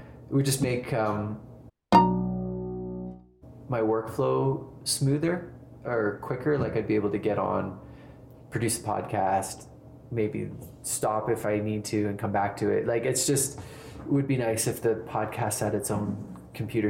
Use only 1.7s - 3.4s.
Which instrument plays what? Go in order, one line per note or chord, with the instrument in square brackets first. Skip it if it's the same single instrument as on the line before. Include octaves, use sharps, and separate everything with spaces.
[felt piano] B1 [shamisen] D4 A#5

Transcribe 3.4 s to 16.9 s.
my workflow smoother or quicker. Like I'd be able to get on, produce a podcast, maybe stop if I need to, and come back to it. Like it's just it would be nice if the podcast had its own computer.